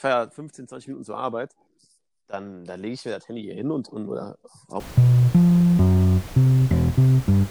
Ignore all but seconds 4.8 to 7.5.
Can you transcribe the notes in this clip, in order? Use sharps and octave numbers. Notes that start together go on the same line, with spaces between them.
B2
F3
F#2
C3
E1
C3
G2